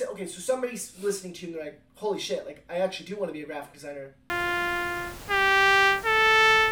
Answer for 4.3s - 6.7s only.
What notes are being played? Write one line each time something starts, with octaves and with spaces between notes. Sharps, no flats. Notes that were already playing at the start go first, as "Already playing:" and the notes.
Already playing: F4
G4
A4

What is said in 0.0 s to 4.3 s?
of okay so somebody's listening to you and they're like holy shit like i actually do want to be a graphic designer.